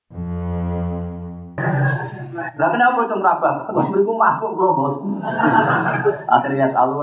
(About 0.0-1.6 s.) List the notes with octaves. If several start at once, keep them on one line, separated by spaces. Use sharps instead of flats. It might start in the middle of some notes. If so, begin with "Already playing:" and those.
F2